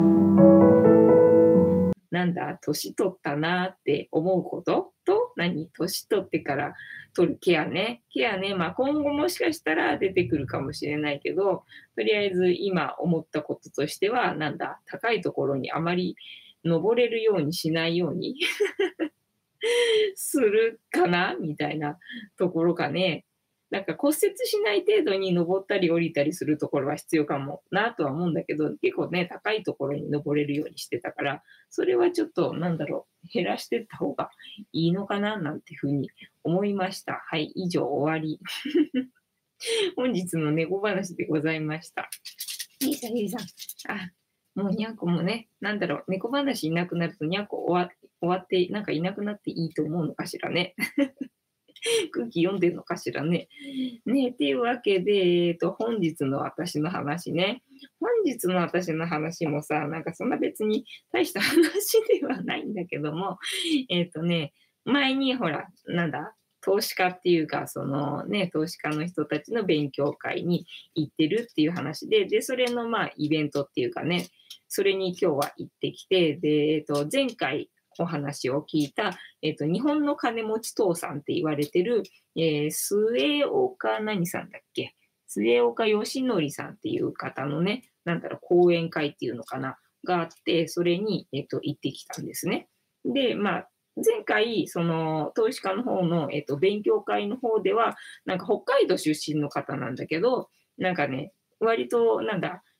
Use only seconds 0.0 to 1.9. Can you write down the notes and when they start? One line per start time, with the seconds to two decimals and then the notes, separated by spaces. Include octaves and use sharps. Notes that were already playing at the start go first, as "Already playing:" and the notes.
Already playing: G2 E3
0.14 G2
0.37 E3 C#5
0.61 A2 B4
0.84 E3 A4
1.09 A2 B4
1.32 E3
1.54 F#2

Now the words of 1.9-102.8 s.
なんだ、年取ったなって思うことと、何年取ってから取るケアね。ケアね。まあ今後もしかしたら出てくるかもしれないけど、とりあえず今思ったこととしては、なんだ、高いところにあまり登れるようにしないようにするかなみたいなところかね。なんか骨折しない程度に登ったり降りたりするところは必要かもなとは思うんだけど、結構ね、高いところに登れるようにしてたから、それはちょっと、なんだろう、減らしてった方がいいのかななんていうふうに思いました。はい、以上終わり。本日の猫話でございました。いいさん、いいさん。あ、もうにゃんこもね、なんだろう、猫話いなくなるとにゃんこ終わ終わって、なんかいなくなっていいと思うのかしらね。空気読んでるのかしらね。ねっていうわけで、えっ、ー、と、本日の私の話ね。本日の私の話もさ、なんかそんな別に大した話ではないんだけども、えっ、ー、とね、前にほら、なんだ、投資家っていうか、そのね、投資家の人たちの勉強会に行ってるっていう話で、で、それのまあイベントっていうかね、それに今日は行ってきて、で、えっ、ー、と、前回お話を聞いた、えっ、ー、と、日本の金持ち父さんって言われてる、えー、末岡何さんだっけ？末岡義則さんっていう方のね、なんだろう、講演会っていうのかな、があって、それに、えっ、ー、と、行ってきたんですね。で、まあ、前回、その、投資家の方の、えっ、と、勉強会の方では、なんか北海道出身の方なんだけど、なんかね、割と、なんだ、